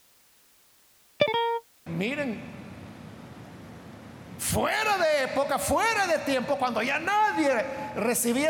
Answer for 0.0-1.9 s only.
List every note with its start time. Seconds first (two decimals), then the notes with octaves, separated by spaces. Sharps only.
1.21 D5
1.28 A4
1.34 A#4